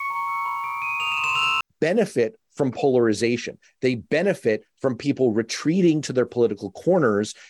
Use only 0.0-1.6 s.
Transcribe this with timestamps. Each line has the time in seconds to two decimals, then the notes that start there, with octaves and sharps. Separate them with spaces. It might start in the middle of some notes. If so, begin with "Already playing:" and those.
Already playing: C#6 C#7
0.10 A#5
0.28 E6
0.45 B5
0.64 D#6 D7
0.82 A#5 D#7
1.00 D#6 F7
1.12 E7
1.17 C6
1.24 E7
1.35 E6 F7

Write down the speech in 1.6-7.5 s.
benefit from polarization. They benefit from people retreating to their political corners